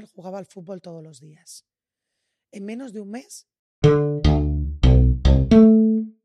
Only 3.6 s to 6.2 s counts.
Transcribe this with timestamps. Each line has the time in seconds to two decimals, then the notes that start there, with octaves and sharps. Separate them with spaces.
3.84 D3
4.24 D2
4.83 B1
5.25 C2
5.51 A3